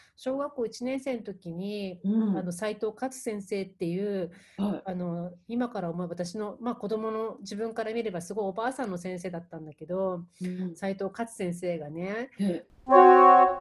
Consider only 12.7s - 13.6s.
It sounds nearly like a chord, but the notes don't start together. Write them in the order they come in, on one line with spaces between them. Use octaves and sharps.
C4 C#5 F#4